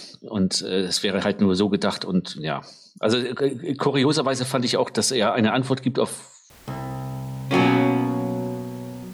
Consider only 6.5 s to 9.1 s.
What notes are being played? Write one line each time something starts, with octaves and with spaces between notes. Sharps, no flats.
C2
B2 F#3 A#3 C#4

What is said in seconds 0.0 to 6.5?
und äh, es wäre halt nur so gedacht und ja. Also äh, kurioserweise fand ich auch, dass er eine Antwort gibt, auf